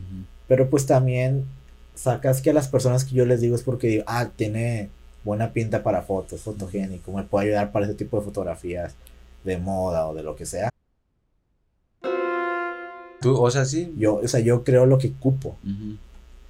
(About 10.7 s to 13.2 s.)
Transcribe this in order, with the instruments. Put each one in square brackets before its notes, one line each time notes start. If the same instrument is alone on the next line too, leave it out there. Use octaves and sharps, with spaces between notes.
[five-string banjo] C4 F#4 B4 [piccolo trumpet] F4